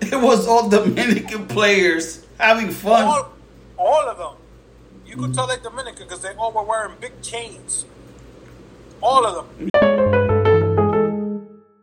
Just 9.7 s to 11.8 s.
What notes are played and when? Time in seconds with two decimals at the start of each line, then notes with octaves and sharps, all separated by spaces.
9.74 D5
9.81 G#3 C#5
9.98 C5
10.06 G2
10.13 B4
10.29 G2 A4
10.45 A4
10.53 E3
10.61 A4
10.77 G#3 G#4
10.93 A4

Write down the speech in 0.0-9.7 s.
it was all Dominican players having fun. All, all of them. You could tell they're Dominican because they all were wearing big chains. All of them.